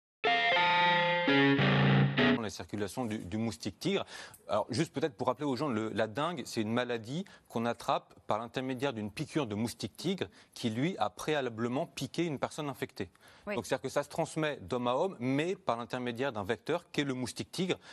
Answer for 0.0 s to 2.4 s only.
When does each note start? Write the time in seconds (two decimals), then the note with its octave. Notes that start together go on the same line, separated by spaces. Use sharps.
0.25 A4 F5
0.52 C5 A5
1.28 C#4 G#4
1.58 C#3 G3
2.18 A3 B3 C#4 G#4